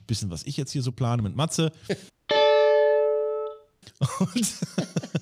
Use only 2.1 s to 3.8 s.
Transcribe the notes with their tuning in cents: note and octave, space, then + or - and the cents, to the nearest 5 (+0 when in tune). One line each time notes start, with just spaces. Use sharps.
A4 -25 D5 +0